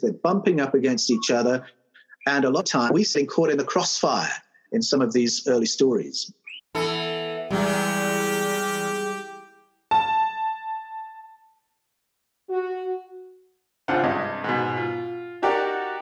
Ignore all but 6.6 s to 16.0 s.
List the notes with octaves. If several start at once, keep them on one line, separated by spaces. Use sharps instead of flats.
E3 B3 A4
E2 G3 G#3 G4 G#4
A5
F#4
G#1 C#2 D4 F4 C5 F#5
G2 C3 G#3 D4 D#5
G#2 B2
F4
D#4 F#4 G4 A#4 D5 G5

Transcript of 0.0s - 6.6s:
They're bumping up against each other. And a lot of time we see caught in the crossfire in some of these early stories.